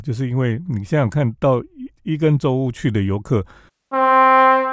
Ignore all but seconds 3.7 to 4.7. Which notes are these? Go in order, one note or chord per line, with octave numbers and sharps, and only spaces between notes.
C4